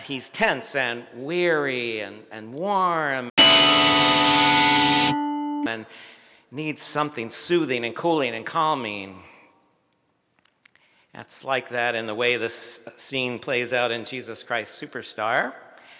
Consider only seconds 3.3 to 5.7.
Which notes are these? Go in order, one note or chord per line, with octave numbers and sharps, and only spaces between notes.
C#3 B3 D4 E5 F#7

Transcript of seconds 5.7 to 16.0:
and needs something soothing and cooling and calming. That's like that in the way this scene plays out in Jesus Christ Superstar,